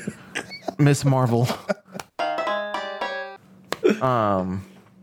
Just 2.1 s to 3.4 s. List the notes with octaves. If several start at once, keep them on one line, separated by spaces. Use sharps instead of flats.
D#3 F5
E5
G#3
G3 D5
G3 C#5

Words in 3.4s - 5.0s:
Um,